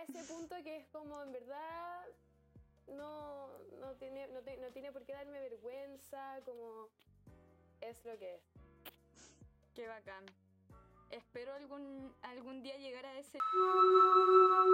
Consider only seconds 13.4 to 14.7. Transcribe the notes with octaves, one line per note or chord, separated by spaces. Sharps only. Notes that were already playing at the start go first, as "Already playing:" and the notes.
Already playing: E6
F#4
F#4
F#4
F#4
F#4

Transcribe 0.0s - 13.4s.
ese punto que es como en verdad no, no, tiene, no, te- no tiene por qué darme vergüenza, como es lo que es. Qué bacán. Espero algún, algún día llegar a ese